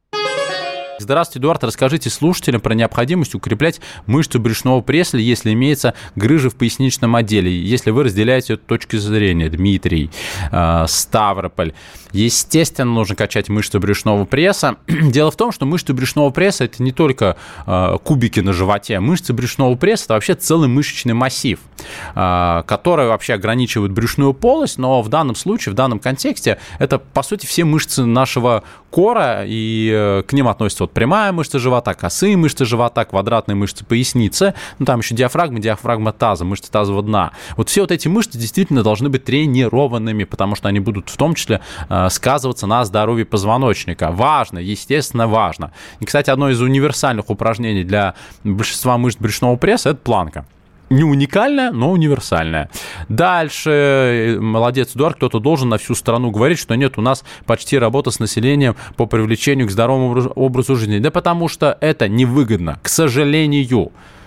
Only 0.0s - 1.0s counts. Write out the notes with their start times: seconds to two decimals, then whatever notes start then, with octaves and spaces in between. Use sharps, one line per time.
0.13 G#4
0.25 C5
0.37 C#5
0.49 F#4
0.61 F4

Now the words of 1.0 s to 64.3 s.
здравствуйте, Эдуард. Расскажите слушателям про необходимость укреплять мышцу брюшного пресса, если имеется грыжа в поясничном отделе, если вы разделяете эту точку зрения. Дмитрий, э, Ставрополь. Естественно, нужно качать мышцу брюшного пресса. Дело в том, что мышцы брюшного пресса это не только э, кубики на животе. Мышцы брюшного пресса это вообще целый мышечный массив, э, который вообще ограничивает брюшную полость, но в данном случае, в данном контексте, это, по сути, все мышцы нашего кора, и э, к ним относятся вот прямая мышца живота, косые мышцы живота, квадратные мышцы поясницы, ну, там еще диафрагма, диафрагма таза, мышцы тазового дна. Вот все вот эти мышцы действительно должны быть тренированными, потому что они будут в том числе э, сказываться на здоровье позвоночника. Важно, естественно, важно. И, кстати, одно из универсальных упражнений для большинства мышц брюшного пресса– это планка не уникальная, но универсальная. Дальше, э, молодец, Эдуард, кто-то должен на всю страну говорить, что нет, у нас почти работа с населением по привлечению к здоровому образу жизни. Да потому что это невыгодно, к сожалению.